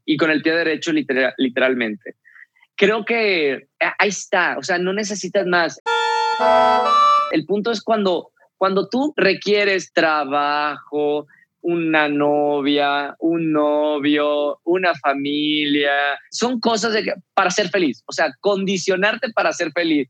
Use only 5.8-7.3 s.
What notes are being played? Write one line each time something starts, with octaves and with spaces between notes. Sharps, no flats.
A#4 A5
A3 B3 E5
D5 E6